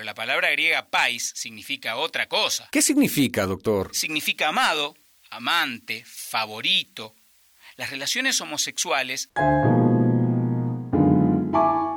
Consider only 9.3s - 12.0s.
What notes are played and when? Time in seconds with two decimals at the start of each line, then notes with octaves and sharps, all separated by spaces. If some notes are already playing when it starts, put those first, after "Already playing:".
9.36 D2 C5 E5 G#5 G#6
9.63 B2 D#3 F3 G#3 A#3 B3
10.93 F#2 D3 D#3 G#3 B3 F4
11.53 E4 E5 G#5 A5 C#6 D6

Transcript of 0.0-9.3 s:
la palabra griega pais significa otra cosa. ¿Qué significa, doctor? Significa amado, amante, favorito. Las relaciones homosexuales